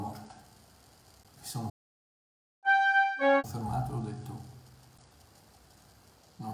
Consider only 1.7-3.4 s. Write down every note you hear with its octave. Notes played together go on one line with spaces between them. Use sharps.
G5
C#4 C#5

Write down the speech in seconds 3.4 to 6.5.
fermato e ho detto, non